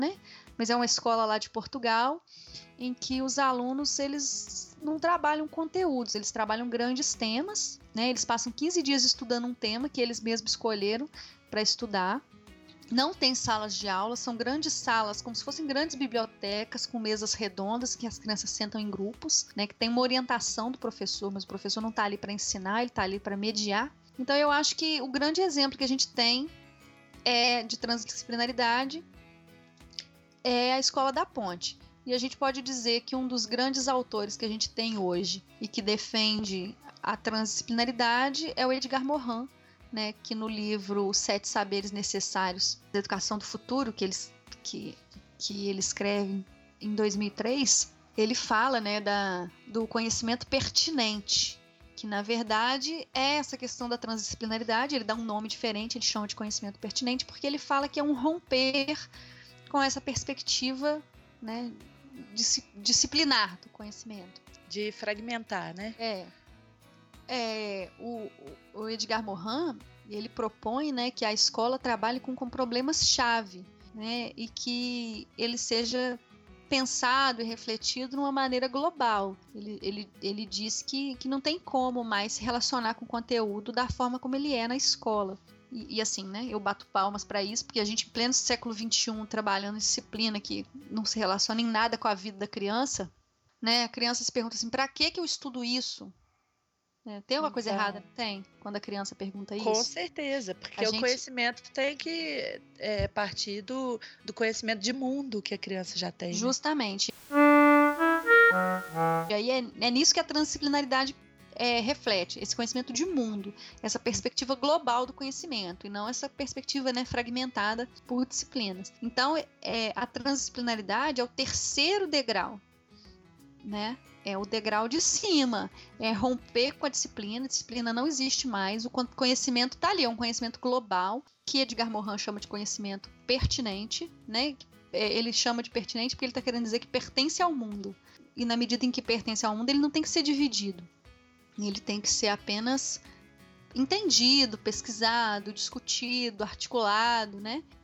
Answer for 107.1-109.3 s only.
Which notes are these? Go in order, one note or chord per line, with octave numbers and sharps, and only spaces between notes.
D4
E4
A#4
F#3
E3